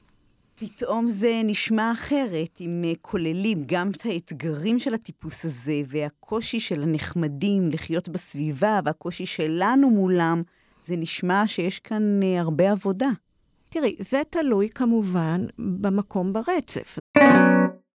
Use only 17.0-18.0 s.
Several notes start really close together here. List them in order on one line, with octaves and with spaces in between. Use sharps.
D4 C#4 B3 F3 F#3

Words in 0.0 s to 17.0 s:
פתאום זה נשמע אחרת, אם אה, כוללים גם את האתגרים של הטיפוס הזה, והקושי של הנחמדים לחיות בסביבה, והקושי שלנו מולם, זה נשמע שיש כאן אה, הרבה עבודה. תראי, זה תלוי כמובן במקום ברצף.